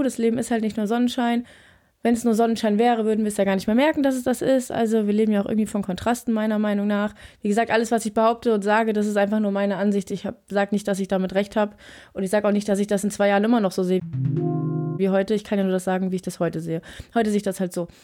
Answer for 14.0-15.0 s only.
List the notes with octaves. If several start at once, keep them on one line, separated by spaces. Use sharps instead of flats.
E3
C3
D#3
F4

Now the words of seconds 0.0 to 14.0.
Das Leben ist halt nicht nur Sonnenschein. Wenn es nur Sonnenschein wäre, würden wir es ja gar nicht mehr merken, dass es das ist. Also wir leben ja auch irgendwie von Kontrasten, meiner Meinung nach. Wie gesagt, alles, was ich behaupte und sage, das ist einfach nur meine Ansicht. Ich sage nicht, dass ich damit recht habe. Und ich sage auch nicht, dass ich das in zwei Jahren immer noch so sehe